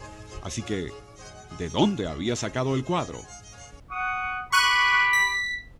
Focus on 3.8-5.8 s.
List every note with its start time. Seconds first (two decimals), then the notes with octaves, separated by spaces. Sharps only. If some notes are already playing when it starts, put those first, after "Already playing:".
3.91 F#5 C#6 D#6
4.52 G4 B5 C#6 F#6 D#7
5.13 B6